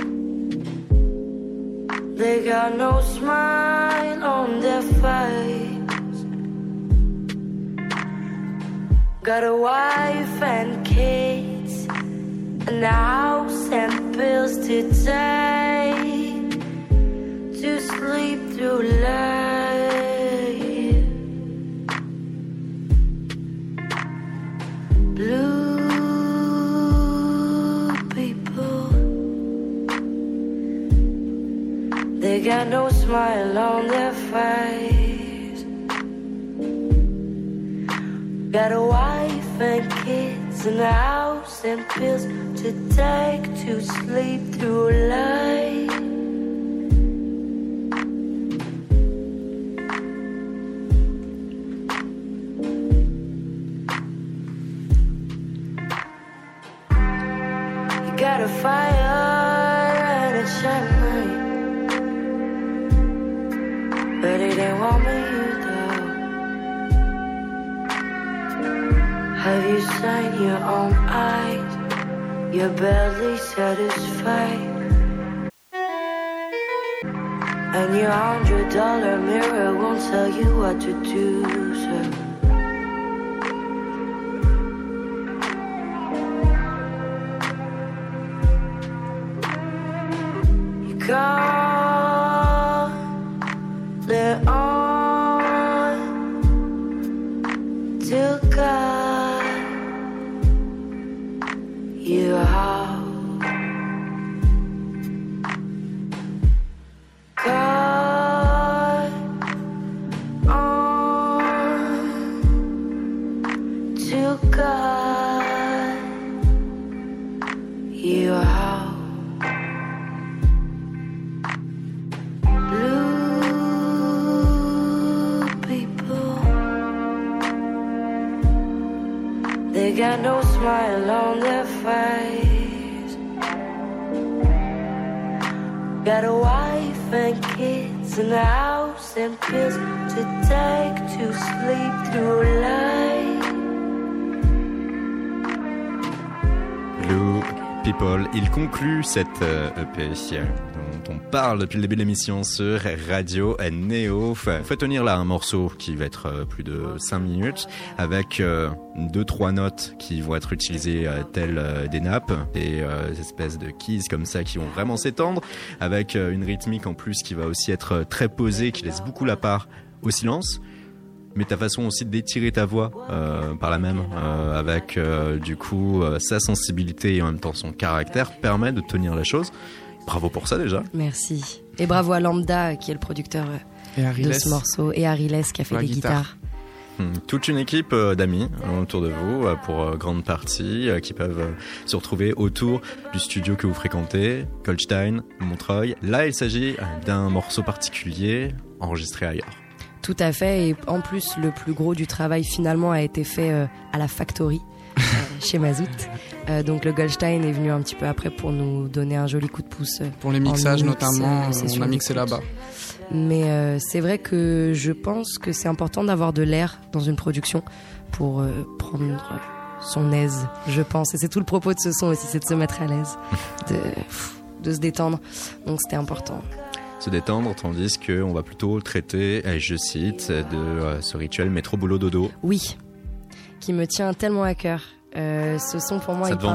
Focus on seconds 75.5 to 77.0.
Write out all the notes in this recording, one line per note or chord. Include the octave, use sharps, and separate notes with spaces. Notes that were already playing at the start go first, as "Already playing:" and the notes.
F#4
E4
A#4
B4
A#4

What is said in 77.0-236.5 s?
And your hundred dollar mirror won't tell you what to do, so. You call it on till God you out. Smile on their face. Got a wife and kids and a house and pills to take to sleep through life. Blue People, il conclut cette euh, EP euh, dont on parle depuis le début de l'émission sur Radio Neo. Fait, fait tenir là un morceau qui va être euh, plus de 5 minutes avec euh, deux trois notes qui vont être utilisées euh, telles euh, des nappes, des espèces de keys comme ça qui vont vraiment s'étendre avec une rythmique en plus qui va aussi être très posée, qui laisse beaucoup la part au silence mais ta façon aussi d'étirer ta voix par la même avec du coup sa sensibilité et en même temps son caractère permet de tenir la chose. Bravo pour ça déjà. Merci. Et bravo à Lambda qui est le producteur Et Harry de ce morceau et Harry Less qui a fait La les guitare. guitares. Hmm, Toute une équipe euh, d'amis euh, autour de vous euh, pour grande partie qui peuvent se retrouver autour du studio que vous fréquentez, Goldstein, Montreuil. Là, il s'agit d'un morceau particulier enregistré ailleurs. Tout à fait. Et en plus, le plus gros du travail finalement a été fait à la factory chez Mazout. Euh, donc le Goldstein est venu un petit peu après pour nous donner un joli coup de pouce. euh, Pour les mixages mix, notamment, euh, on a mixé là-bas. Mais euh, c'est vrai que je pense que c'est important d'avoir de l'air dans une production pour euh, prendre son aise, je pense. Et c'est tout le propos de ce son aussi, c'est de se mettre à l'aise, de, de se détendre. Donc c'était important. se détendre, tandis que on va plutôt traiter, je cite, de euh, ce rituel métro boulot dodo. Oui, qui me tient tellement à cœur. Euh, ce son pour moi, Ça